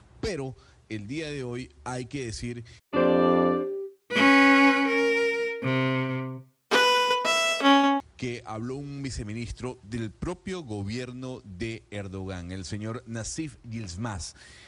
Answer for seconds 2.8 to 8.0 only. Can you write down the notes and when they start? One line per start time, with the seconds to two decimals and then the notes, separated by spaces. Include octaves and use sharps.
2.94 F2 D4 G4 C5 D5
4.12 C#4 B4
4.88 A#4
5.63 C3
6.71 B4
7.25 E5
7.62 C#4